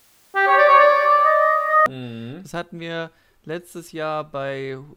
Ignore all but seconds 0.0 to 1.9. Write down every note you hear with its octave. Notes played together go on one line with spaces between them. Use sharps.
G4
C#5
D5
C#5
D5
D#5
D#5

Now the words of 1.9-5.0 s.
Mhm. Das hatten wir letztes Jahr bei,